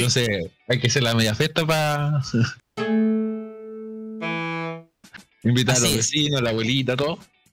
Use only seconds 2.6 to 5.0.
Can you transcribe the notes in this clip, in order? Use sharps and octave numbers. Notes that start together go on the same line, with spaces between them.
A3 G#4
E3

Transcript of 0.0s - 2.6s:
Entonces hay que hacer la media fiesta para